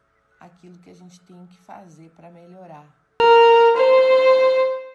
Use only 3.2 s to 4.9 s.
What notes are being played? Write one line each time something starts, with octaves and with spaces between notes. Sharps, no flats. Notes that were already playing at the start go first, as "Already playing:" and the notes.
Already playing: A#4
C5